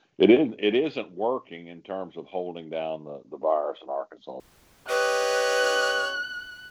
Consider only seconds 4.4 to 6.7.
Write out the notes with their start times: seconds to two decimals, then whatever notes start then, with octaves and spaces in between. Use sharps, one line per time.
4.89 G4 B4 C#5 D#5 F#6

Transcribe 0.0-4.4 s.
it is it isn't working in terms of holding down the the virus in Arkansas.